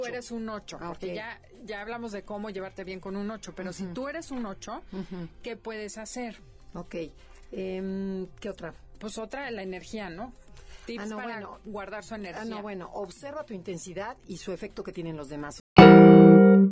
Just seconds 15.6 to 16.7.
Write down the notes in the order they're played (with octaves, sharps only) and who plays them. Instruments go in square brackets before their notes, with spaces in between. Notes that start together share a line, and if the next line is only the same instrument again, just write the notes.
[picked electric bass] E3 [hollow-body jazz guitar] G3 [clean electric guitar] A#4 C5 F#5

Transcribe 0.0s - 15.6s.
tú eres un 8, Ah, porque ya, ya hablamos de cómo llevarte bien con un 8, pero si tú eres un 8, ¿qué puedes hacer? Ok. Em, ¿Qué otra? Pues otra, la energía, ¿no? Tips Ah, no, para bueno. guardar su energía. Ah, no, bueno, observa tu intensidad y su efecto que tienen los demás.